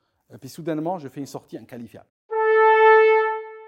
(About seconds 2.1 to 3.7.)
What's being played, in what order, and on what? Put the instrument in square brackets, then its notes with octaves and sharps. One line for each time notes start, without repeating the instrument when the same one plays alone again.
[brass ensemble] A4